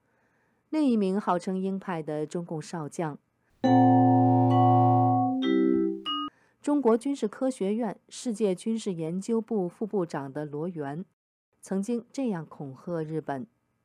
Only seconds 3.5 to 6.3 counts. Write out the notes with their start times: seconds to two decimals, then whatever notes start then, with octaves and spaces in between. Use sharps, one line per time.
3.64 A#2 C4 A4 F#5 A#5
4.50 B4 F#5 C#6
5.42 G3 E4 G4
6.05 D4 D#6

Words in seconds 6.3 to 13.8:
中国军事科学院世界军事研究部副部长的罗源，曾经这样恐吓日本：